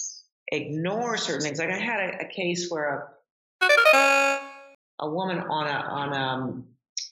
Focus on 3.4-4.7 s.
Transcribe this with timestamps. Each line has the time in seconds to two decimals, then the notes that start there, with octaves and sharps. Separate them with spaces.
3.62 F#4
3.69 D5
3.77 A#4
3.85 D#5
3.93 C#4